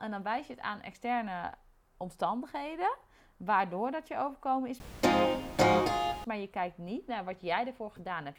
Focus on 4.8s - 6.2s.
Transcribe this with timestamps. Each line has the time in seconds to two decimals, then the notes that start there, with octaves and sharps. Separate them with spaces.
5.03 G#2 F3 G#3 C4 D#4
5.59 G#2 F3 G#3 D#4 F#4
5.86 F4 G#4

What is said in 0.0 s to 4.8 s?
En dan wijs je het aan externe omstandigheden, waardoor dat je overkomen is.